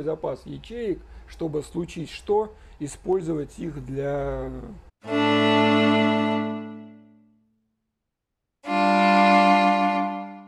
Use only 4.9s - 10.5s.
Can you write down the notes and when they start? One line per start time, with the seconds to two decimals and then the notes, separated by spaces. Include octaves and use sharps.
5.06 A2 A3 D4
8.67 G3 D4 F4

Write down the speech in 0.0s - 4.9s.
запас ячеек, чтобы случись что, использовать их для...